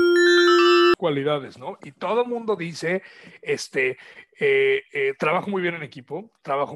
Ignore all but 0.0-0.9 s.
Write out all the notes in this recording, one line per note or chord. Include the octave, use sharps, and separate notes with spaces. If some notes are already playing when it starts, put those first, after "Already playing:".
Already playing: F4 F6
A6
G6
F6
E6
D6
E6